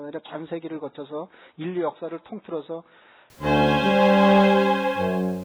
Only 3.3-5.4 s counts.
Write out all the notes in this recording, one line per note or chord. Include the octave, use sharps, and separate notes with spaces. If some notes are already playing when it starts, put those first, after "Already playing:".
D2 C#4 C5 G#5
G3
F#2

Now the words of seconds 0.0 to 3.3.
아니라 전 세기를 거쳐서 인류 역사를 통틀어서